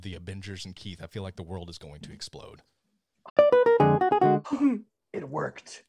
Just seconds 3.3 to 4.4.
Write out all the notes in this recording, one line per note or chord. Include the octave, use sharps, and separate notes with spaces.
D5
B4
A#4
F2 D3 G#3 G#4
F#4
G#4
D3 G#3 F#4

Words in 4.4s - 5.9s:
It worked.